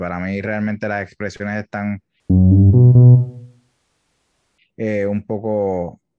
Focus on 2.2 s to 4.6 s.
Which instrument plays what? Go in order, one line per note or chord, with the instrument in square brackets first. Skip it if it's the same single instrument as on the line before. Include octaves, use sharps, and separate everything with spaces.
[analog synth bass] F#2
G2
B2
B2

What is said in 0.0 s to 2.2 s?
Para mí realmente las expresiones están